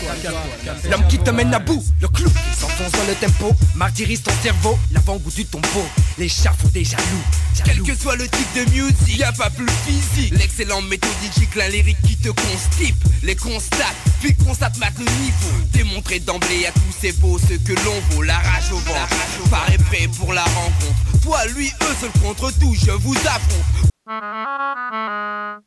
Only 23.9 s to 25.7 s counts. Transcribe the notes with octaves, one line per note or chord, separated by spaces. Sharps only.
A3
G#3
A3
C#4
C#4
B3
A3
G#3